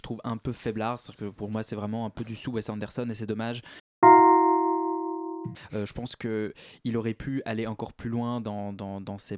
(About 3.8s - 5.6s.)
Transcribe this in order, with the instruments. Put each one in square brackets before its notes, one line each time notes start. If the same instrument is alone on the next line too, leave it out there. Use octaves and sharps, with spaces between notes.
[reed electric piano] E4 F#4 F5 A#5 C6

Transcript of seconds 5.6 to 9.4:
Euh, je pense que il aurait pu aller encore plus loin dans, dans, dans ces